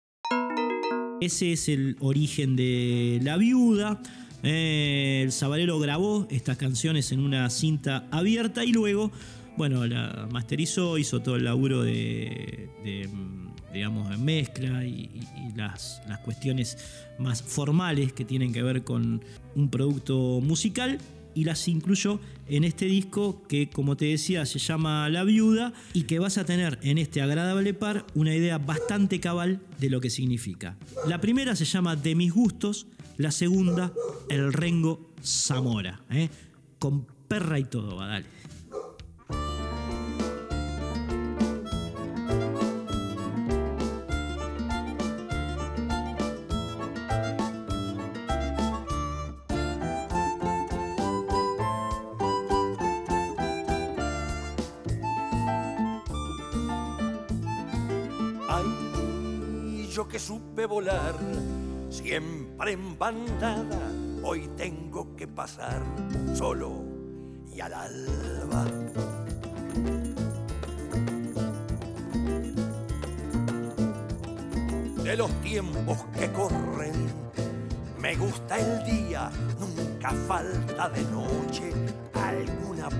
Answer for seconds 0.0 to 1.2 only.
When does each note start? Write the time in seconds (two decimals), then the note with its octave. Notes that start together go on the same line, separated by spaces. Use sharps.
0.25 A#5
0.31 B3 B4 B5
0.50 D#4
0.57 A#4 A#5
0.70 F#4
0.83 A#4 A#5
0.91 B3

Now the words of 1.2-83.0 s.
ese es el origen de La Viuda. Eh, el Sabalero grabó estas canciones en una cinta abierta y luego, bueno, la masterizó, hizo todo el laburo de, de, mm, digamos, de mezcla y, las, las cuestiones más formales que tienen que ver con un producto musical y las incluyó en este disco que, como te decía, se llama La Viuda y que vas a tener en este agradable par una idea bastante cabal de lo que significa. La primera se llama De mis gustos, la segunda, El Rengo Zamora. ¿eh? Con perra y todo, va, dale. Volar, siempre en bandada, hoy tengo que pasar solo y al alba. De los tiempos que corren, me gusta el día, nunca falta de noche alguna